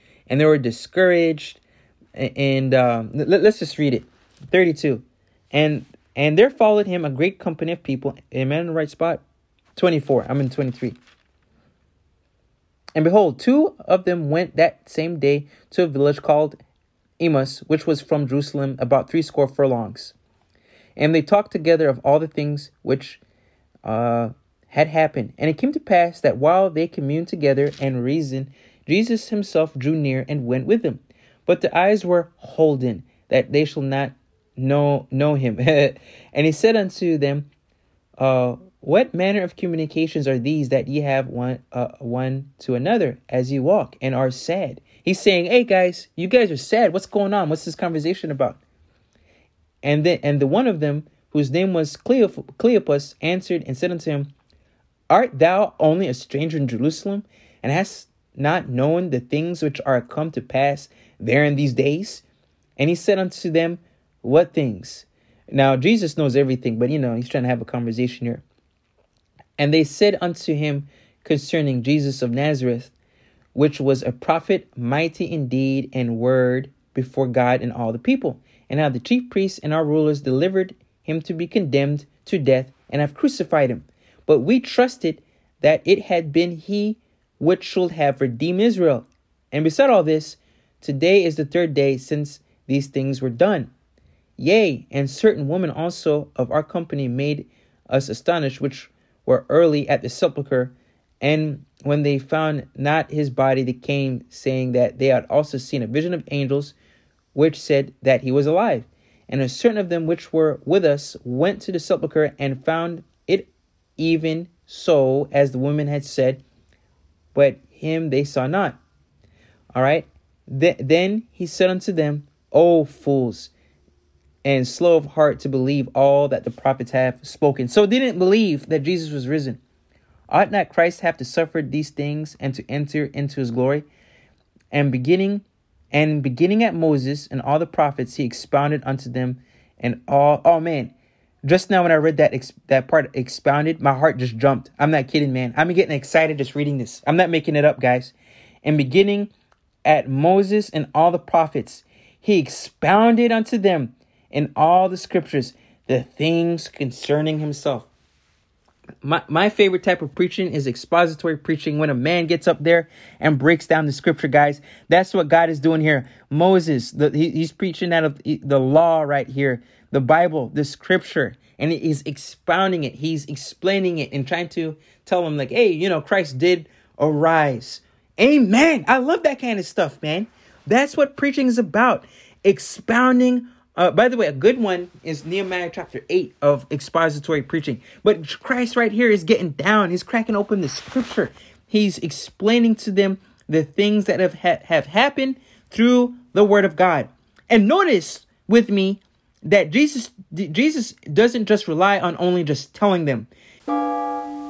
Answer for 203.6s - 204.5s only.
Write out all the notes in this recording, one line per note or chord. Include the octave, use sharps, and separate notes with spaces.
D4 B4 F5 G#5 D6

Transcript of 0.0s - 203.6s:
and they were discouraged. And um, let, us just read it, thirty-two, and and there followed him a great company of people. Am I in the right spot? Twenty-four. I'm in twenty-three. And behold, two of them went that same day to a village called Emmaus, which was from Jerusalem about threescore furlongs. And they talked together of all the things which uh, had happened. And it came to pass that while they communed together and reasoned, Jesus himself drew near and went with them. But the eyes were holden, that they shall not know know him. and he said unto them, uh, What manner of communications are these that ye have one uh, one to another as ye walk, and are sad? He's saying, "Hey guys, you guys are sad. What's going on? What's this conversation about?" And then, and the one of them, whose name was Cleopas, answered and said unto him, "Art thou only a stranger in Jerusalem, and hast not known the things which are come to pass there in these days?" And he said unto them, "What things?" Now Jesus knows everything, but you know he's trying to have a conversation here. And they said unto him concerning Jesus of Nazareth, which was a prophet, mighty in deed and word before God and all the people. And how the chief priests and our rulers delivered him to be condemned to death and have crucified him. But we trusted that it had been he which should have redeemed Israel. And beside all this, today is the third day since these things were done. Yea, and certain women also of our company made us astonished, which were early at the sepulchre and when they found not his body, they came saying that they had also seen a vision of angels, which said that he was alive. And a certain of them which were with us went to the sepulchre and found it even so as the women had said, but him they saw not. All right. Th- then he said unto them, O fools, and slow of heart to believe all that the prophets have spoken. So didn't believe that Jesus was risen. Ought not Christ have to suffer these things and to enter into his glory? And beginning and beginning at Moses and all the prophets, he expounded unto them and all. Oh man, just now when I read that that part expounded, my heart just jumped. I'm not kidding, man. I'm getting excited just reading this. I'm not making it up, guys. And beginning at Moses and all the prophets, he expounded unto them in all the scriptures the things concerning himself my, my favorite type of preaching is expository preaching when a man gets up there and breaks down the scripture guys that's what god is doing here moses the, he, he's preaching out of the law right here the bible the scripture and he's expounding it he's explaining it and trying to tell them like hey you know christ did arise amen i love that kind of stuff man that's what preaching is about expounding uh, by the way, a good one is Nehemiah chapter 8 of expository preaching. But Christ right here is getting down. He's cracking open the scripture. He's explaining to them the things that have, ha- have happened through the word of God. And notice with me that Jesus Jesus doesn't just rely on only just telling them.